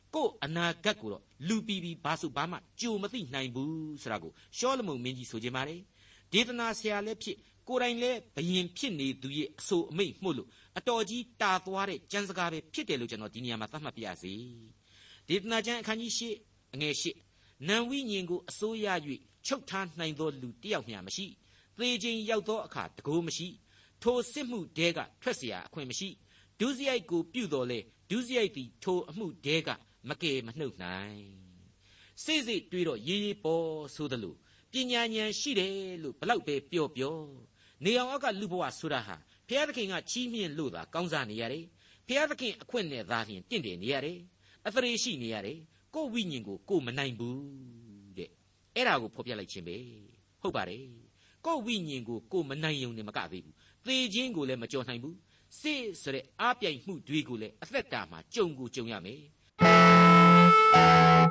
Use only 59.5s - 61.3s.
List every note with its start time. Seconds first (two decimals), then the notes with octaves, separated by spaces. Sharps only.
59.62 F3 A4 E5
60.74 E3 F#5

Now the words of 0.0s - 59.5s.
ကို့အနာဂတ်ကိုတော့လူပီပီဘာစုဘာမှကြိုမသိနိုင်ဘူးဆိုတာကိုရှောလမုန်မင်းကြီးဆိုခြင်းပါတယ်ဒေသနာဆရာလည်းဖြစ်ကိုယ်တိုင်လည်းဘယင်ဖြစ်နေသူရဲ့အဆိုအမိတ်မှုလို့အတော်ကြီးတာသွားတဲ့ကျမ်းစကားပဲဖြစ်တယ်လို့ကျွန်တော်ဒီနေရာမှာသတ်မှတ်ပြရစီဒေသနာကျမ်းအခန်းကြီး၈အငယ်၈နံဝိညာဉ်ကိုအစိုးရ၍ချုပ်ထားနိုင်သောလူတယောက်မျှမရှိသေခြင်းရောက်သောအခါတကိုးမရှိထိုစစ်မှုတဲကထွက်เสียအခွင့်မရှိဒုစရိုက်ကိုပြုတော်လဲဒုစရိုက်သည်ထိုအမှုတဲကမကယ်မနှုတ်နိုင်စိတ်စိတ်တွေးတော့ရေးရေးပေါ်ဆိုသလိုပညာဉာဏ်ရှိတယ်လို့ဘလောက်ပဲပြောပြောနေအောင်အောက်ကလူဘဝဆိုတာဟာဘုရားသခင်ကချီးမြှင့်လို့သာကောင်းစားနေရတယ်ဘုရားသခင်အခွင့်နဲ့သာလျှင်တင့်တယ်နေရတယ်အသရေရှိနေရတယ်ကိုယ်ဝိညာဉ်ကိုကိုယ်မနိုင်ဘူးတဲ့အဲ့ဒါကိုဖော်ပြလိုက်ခြင်းပဲဟုတ်ပါတယ်ကိုယ်ဝိညာဉ်ကိုကိုယ်မနိုင်ုံနဲ့မကသေးဘူးသေခြင်းကိုလည်းမကြော်နိုင်ဘူးစိဆိုတဲ့အားပြိုင်မှုတွေကိုလည်းအသက်တာမှာကြုံကိုကြုံရမယ်